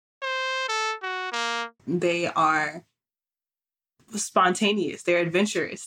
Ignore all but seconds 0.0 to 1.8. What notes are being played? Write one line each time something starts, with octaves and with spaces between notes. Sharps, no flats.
C5
A4
F#4
A#3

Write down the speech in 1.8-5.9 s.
They are spontaneous. They're adventurous.